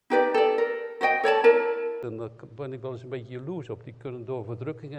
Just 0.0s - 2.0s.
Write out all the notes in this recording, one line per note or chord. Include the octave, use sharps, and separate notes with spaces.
D#4 G4 B4 D5
A4 D5
A#4
F#4 C5 D#5 G5
A4 C#5 D5 A5
E4 A#4 A5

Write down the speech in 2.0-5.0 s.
en daar ben ik wel eens een beetje jaloers op. Die kunnen door verdrukkingen